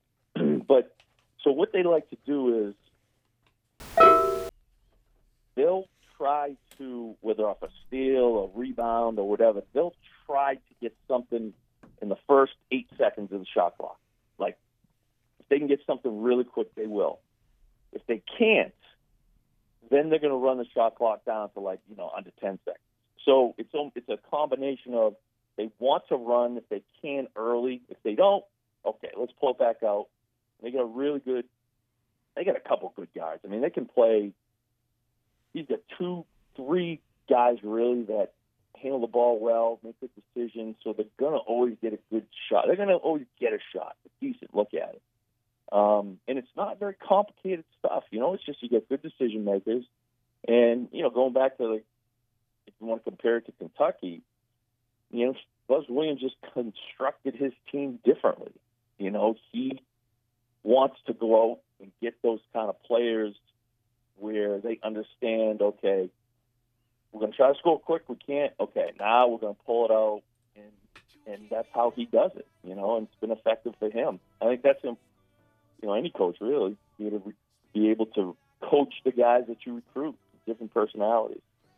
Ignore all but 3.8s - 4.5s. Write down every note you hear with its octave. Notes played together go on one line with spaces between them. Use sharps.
F#4 G4 A#4 E5